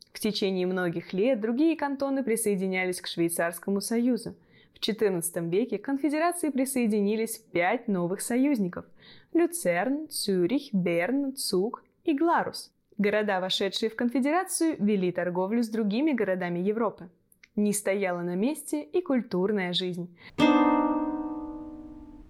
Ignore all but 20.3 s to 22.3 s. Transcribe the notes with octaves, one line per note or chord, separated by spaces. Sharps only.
B3 D4 D#4 C5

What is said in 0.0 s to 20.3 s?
Течение многих лет другие кантоны присоединялись к Швейцарскому союзу. В XIV веке к конфедерации присоединились пять новых союзников– Люцерн, Цюрих, Берн, Цуг и Гларус. Города, вошедшие в конфедерацию, вели торговлю с другими городами Европы. Не стояла на месте и культурная жизнь.